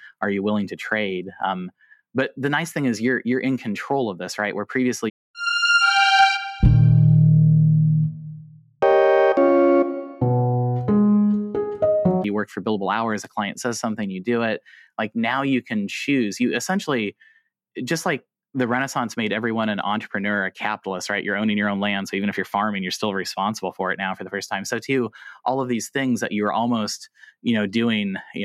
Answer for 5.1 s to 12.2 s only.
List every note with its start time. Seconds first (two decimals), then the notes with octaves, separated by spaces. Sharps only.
5.34 F6
5.79 G5
6.63 A#2 D#3
8.82 G4 A#4 C#5 D#5 G5
9.37 C#4 F4 C#5
10.21 B2
10.88 G#3
11.55 G#4
11.82 D#5
12.05 F#3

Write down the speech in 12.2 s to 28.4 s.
you worked for billable hours a client says something you do it. Like now you can choose. You essentially just like the Renaissance made everyone an entrepreneur, a capitalist, right? You're owning your own land. So even if you're farming, you're still responsible for it now for the first time. So too, all of these things that you were almost, you know, doing, you